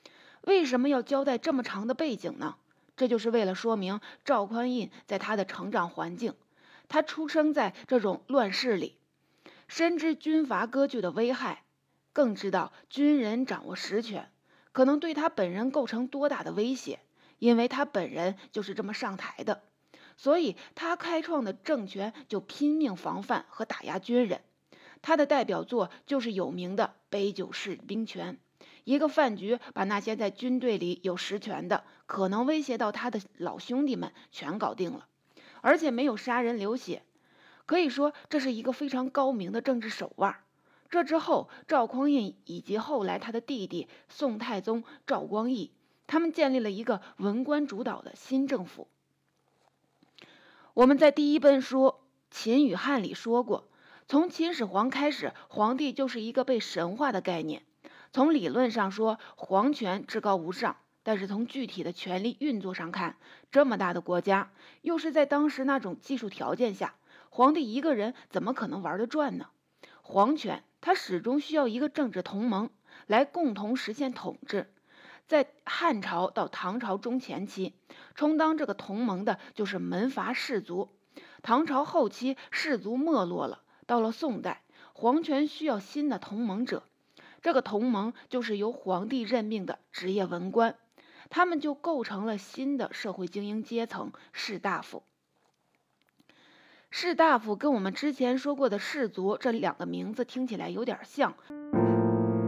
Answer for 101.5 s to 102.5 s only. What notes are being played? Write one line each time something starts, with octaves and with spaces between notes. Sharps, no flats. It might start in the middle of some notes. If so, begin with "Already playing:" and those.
Already playing: D4
A2 F3 A#3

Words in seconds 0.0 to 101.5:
为什么要交代这么长的背景呢？这就是为了说明赵匡胤在他的成长环境。他出生在这种乱世里，深知军阀割据的危害，更知道军人掌握实权可能对他本人构成多大的威胁，因为他本人就是这么上台的，所以他开创的政权就拼命防范和打压军人。他的代表作就是有名的《杯酒释兵权》，一个饭局把那些在军队里有实权的、可能威胁到他的老兄弟们全搞定了。而且没有杀人流血，可以说这是一个非常高明的政治手腕。这之后，赵匡胤以及后来他的弟弟宋太宗赵光义，他们建立了一个文官主导的新政府。我们在第一本书《秦与汉》里说过，从秦始皇开始，皇帝就是一个被神化的概念。从理论上说，皇权至高无上，但是从具体的权力运作上看，这么大的国家，又是在当时那种技术条件下，皇帝一个人怎么可能玩得转呢？皇权他始终需要一个政治同盟来共同实现统治。在汉朝到唐朝中前期，充当这个同盟的就是门阀士族。唐朝后期，士族没落了。到了宋代，皇权需要新的同盟者，这个同盟就是由皇帝任命的职业文官，他们就构成了新的社会精英阶层——士大夫。士大夫跟我们之前说过的士族这两个名字听起来有点像，